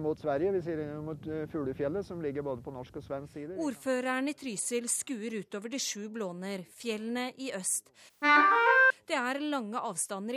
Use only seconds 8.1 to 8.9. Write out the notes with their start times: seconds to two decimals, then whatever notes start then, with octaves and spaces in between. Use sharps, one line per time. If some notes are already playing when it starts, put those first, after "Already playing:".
8.23 D4
8.37 G4
8.52 A#4
8.66 C5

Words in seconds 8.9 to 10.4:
Det er lange avstander